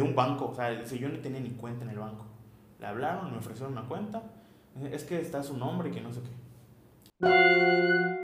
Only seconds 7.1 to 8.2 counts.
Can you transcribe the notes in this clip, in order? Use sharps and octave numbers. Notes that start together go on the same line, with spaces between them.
F3 F#4 F5 F#6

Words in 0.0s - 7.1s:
un banco, o sea, yo no tenía ni cuenta en el banco. Le hablaron, me ofrecieron una cuenta, es que está su nombre y que no sé qué.